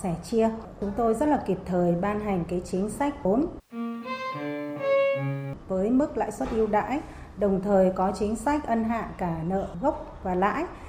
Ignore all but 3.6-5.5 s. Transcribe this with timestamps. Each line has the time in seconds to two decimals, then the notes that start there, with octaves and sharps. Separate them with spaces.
3.72 A#3
4.04 C5
4.35 D3
4.79 C#5
5.15 C#3